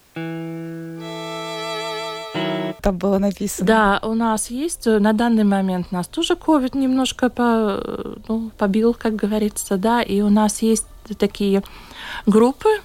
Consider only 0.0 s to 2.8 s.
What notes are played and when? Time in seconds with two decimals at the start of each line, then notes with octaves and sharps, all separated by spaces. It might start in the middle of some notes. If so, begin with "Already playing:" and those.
0.16 E3
1.01 A4 E5 D6
2.35 D#3 F#3 E4